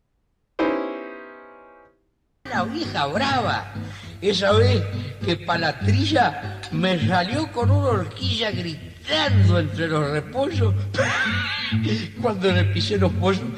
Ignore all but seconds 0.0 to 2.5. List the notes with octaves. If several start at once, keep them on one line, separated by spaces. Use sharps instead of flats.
B3 C#4 D#4 E4 G4 C5